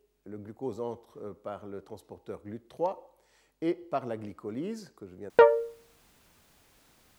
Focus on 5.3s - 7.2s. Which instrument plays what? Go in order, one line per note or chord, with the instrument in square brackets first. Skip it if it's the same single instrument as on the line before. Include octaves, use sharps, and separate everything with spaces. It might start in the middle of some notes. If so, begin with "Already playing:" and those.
[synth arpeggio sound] A#4 D5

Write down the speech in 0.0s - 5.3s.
Le glucose entre euh, par le transporteur GLUT3 et par la glycolyse, que je viens